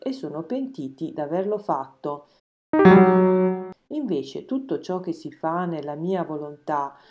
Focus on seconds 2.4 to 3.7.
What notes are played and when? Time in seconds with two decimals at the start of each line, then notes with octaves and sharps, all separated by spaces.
2.73 D#4
2.79 G4
2.85 F#3
2.91 G3
2.97 F#3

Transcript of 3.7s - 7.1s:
Invece tutto ciò che si fa nella mia volontà